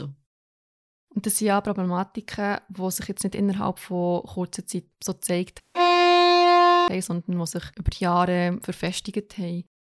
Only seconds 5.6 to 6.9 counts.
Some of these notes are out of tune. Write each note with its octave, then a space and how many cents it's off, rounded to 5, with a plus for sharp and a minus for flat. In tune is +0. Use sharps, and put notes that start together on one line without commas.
F4 +10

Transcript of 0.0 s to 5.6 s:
So. Und das sind ja Problematiken, die sich jetzt nicht innerhalb von kurzer Zeit so gezeigt